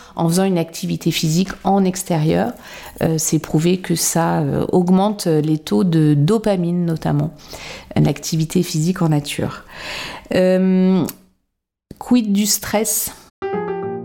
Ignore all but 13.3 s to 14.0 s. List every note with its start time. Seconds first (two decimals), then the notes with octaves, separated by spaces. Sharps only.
13.42 G4
13.53 F3 G#4
13.68 G4
13.83 A#2 G4